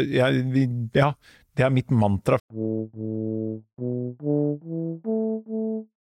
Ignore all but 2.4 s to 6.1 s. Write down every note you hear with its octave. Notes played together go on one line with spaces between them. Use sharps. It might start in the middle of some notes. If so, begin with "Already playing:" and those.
A2
A2
B2
D3
E3
A3
A3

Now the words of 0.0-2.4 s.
jeg, ja, det er mitt mantra